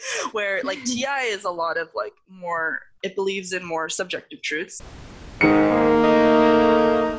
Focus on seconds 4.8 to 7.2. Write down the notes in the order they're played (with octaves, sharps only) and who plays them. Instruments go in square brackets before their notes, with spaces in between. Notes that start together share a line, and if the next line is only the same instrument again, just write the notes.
[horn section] G#2 [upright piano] D#3 C#7
[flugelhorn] A#3
[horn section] A3 D#4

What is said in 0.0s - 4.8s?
where like TI is a lot of like more it believes in more subjective truths,